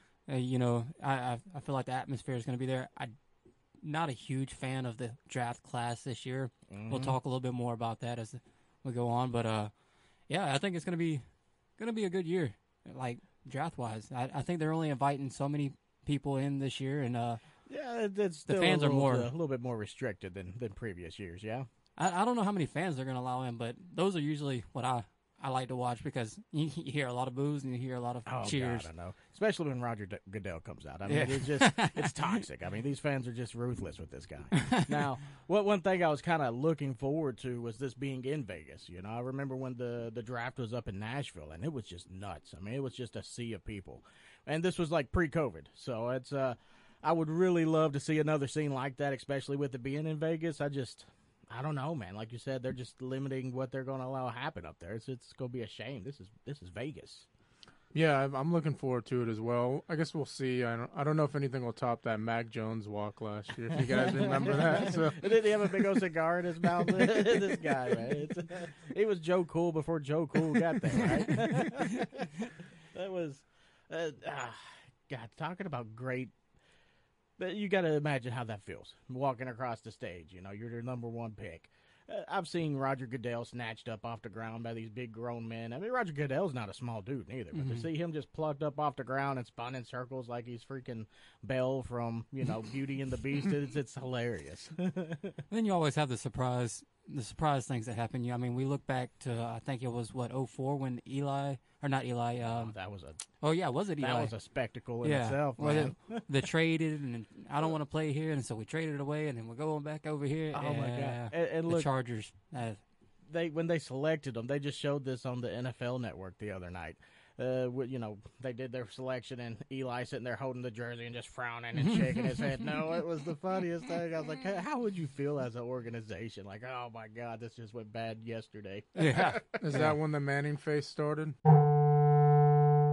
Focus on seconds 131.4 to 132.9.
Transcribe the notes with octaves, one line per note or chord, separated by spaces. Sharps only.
D#3
D3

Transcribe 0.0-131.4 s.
Uh, you know, I, I feel like the atmosphere is going to be there. I not a huge fan of the draft class this year. Mm-hmm. We'll talk a little bit more about that as we go on, but uh, yeah, I think it's gonna be gonna be a good year, like draft wise. I, I think they're only inviting so many people in this year, and uh, yeah, it's the fans little, are more a little bit more restricted than than previous years. Yeah, I, I don't know how many fans they're gonna allow in, but those are usually what I I like to watch because you, you, hear a lot of boos and you hear a lot of oh, cheers. God, I know, especially when Roger D- Goodell comes out. I mean, yeah. it's just it's toxic. I mean, these fans are just ruthless with this guy. now, what one thing I was kind of looking forward to was this being in Vegas. You know, I remember when the the draft was up in Nashville, and it was just nuts. I mean, it was just a sea of people, and this was like pre-COVID, so it's uh. I would really love to see another scene like that, especially with it being in Vegas. I just, I don't know, man. Like you said, they're just limiting what they're going to allow happen up there. It's it's going to be a shame. This is this is Vegas. Yeah, I'm looking forward to it as well. I guess we'll see. I don't, I don't know if anything will top that Mac Jones walk last year. If you guys remember that, so. did he have a big old cigar in his mouth? this guy, man, he was Joe Cool before Joe Cool got there, right? that was, uh, ah, God, talking about great you got to imagine how that feels walking across the stage. You know, you're their number one pick. Uh, I've seen Roger Goodell snatched up off the ground by these big grown men. I mean, Roger Goodell's not a small dude neither, but mm-hmm. to see him just plucked up off the ground and spun in circles like he's freaking Belle from you know Beauty and the Beast, it's, it's hilarious. then you always have the surprise the surprise things that happen. You, I mean, we look back to I think it was what 04 when Eli or not Eli. Um, oh, that was a. Oh yeah, was it Eli? That was a spectacle in yeah. itself. Well, they, traded, and I don't want to play here, and so we traded it away, and then we're going back over here. Oh my god! And, and the Chargers. Uh, they when they selected them, they just showed this on the NFL Network the other night uh, you know, they did their selection, and Eli sitting there holding the jersey and just frowning and shaking his head. No, it was the funniest thing. I was like, how would you feel as an organization? Like, oh my god, this just went bad yesterday. Yeah, is that when the Manning face started?